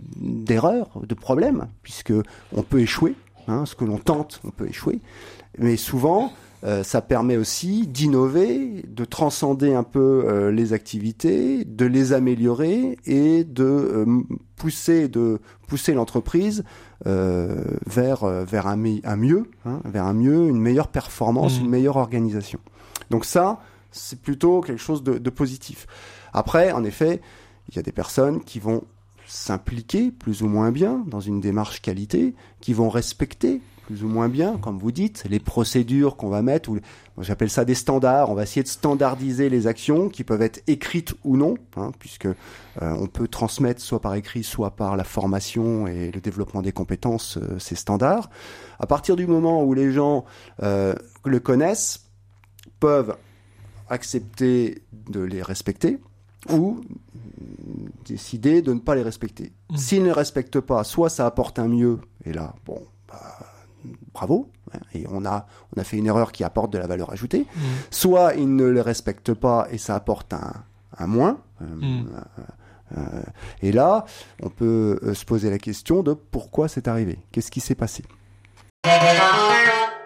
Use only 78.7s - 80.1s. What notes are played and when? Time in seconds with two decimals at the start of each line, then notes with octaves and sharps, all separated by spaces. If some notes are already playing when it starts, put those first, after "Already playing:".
78.84 E3
79.01 E3
79.17 F#3
79.33 G#3
79.49 A#3
79.65 A3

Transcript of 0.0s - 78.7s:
d'erreurs, de problèmes, puisque on peut échouer. Hein, ce que l'on tente, on peut échouer. Mais souvent, euh, ça permet aussi d'innover, de transcender un peu euh, les activités, de les améliorer et de euh, pousser, de pousser l'entreprise vers vers un, un mieux, hein, vers un mieux, une meilleure performance, mmh. une meilleure organisation. Donc ça, c'est plutôt quelque chose de, de positif. Après, en effet, il y a des personnes qui vont s'impliquer plus ou moins bien dans une démarche qualité, qui vont respecter plus ou moins bien, comme vous dites, les procédures qu'on va mettre, ou j'appelle ça des standards. On va essayer de standardiser les actions qui peuvent être écrites ou non, hein, puisque euh, on peut transmettre soit par écrit, soit par la formation et le développement des compétences euh, ces standards. À partir du moment où les gens euh, le connaissent, peuvent accepter de les respecter ou décider de ne pas les respecter. Mmh. S'ils ne respectent pas, soit ça apporte un mieux, et là, bon, bah, bravo, hein, et on a, on a fait une erreur qui apporte de la valeur ajoutée. Mm. Soit ils ne le respectent pas et ça apporte un, un moins. Euh, mm. euh, euh, et là, on peut se poser la question de pourquoi c'est arrivé, qu'est-ce qui s'est passé?